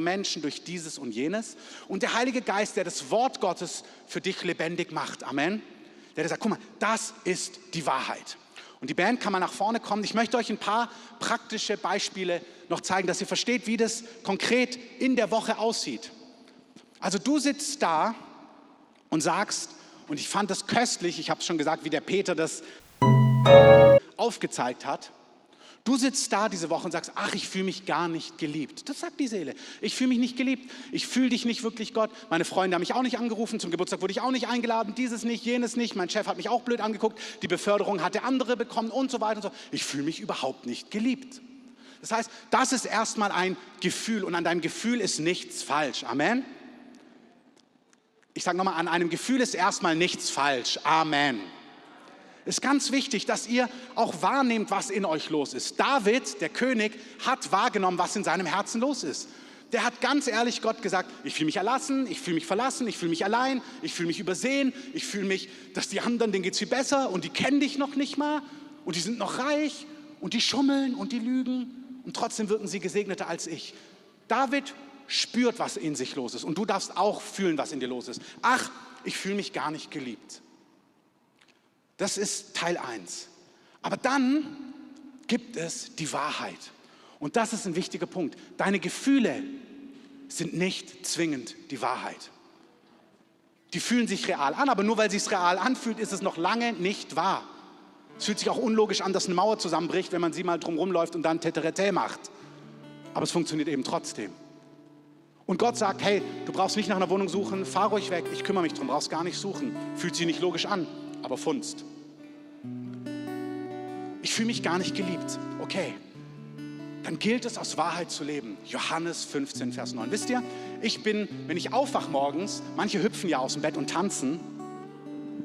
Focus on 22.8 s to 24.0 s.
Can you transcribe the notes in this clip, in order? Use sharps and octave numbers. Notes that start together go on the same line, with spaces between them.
C3 A3 B5
F2 D#3 A#3 D#4 A4 C#5 D#6